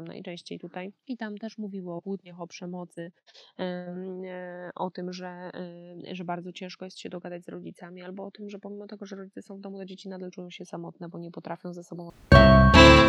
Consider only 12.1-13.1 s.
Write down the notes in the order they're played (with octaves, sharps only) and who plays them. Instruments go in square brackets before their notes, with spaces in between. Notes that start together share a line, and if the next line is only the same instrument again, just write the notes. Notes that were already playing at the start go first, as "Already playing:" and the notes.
[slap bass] C2 G#2 [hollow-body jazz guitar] C#5 E5 [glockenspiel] C#6 G6
[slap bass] D2 [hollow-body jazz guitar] A2 [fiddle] C4 E4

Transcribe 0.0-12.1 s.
najczęściej tutaj. I tam też mówiło o kłótniach, o przemocy, e, o tym, że, że bardzo ciężko jest się dogadać z rodzicami, albo o tym, że pomimo tego, że rodzice są w domu, to dzieci nadal czują się samotne, bo nie potrafią ze sobą